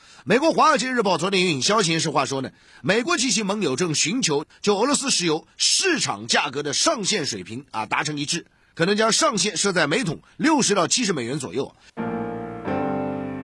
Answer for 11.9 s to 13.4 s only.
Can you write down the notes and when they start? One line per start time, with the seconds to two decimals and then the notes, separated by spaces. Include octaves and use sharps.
11.97 A#1 A2 F3 A#3
12.65 G2 D3 G3 C4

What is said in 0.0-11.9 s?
美国《华尔街日报》昨天引消息人士话说呢，美国及其盟友正寻求就俄罗斯石油市场价格的上限水平啊达成一致。可能将上限设在每桶六十到七十美元左右。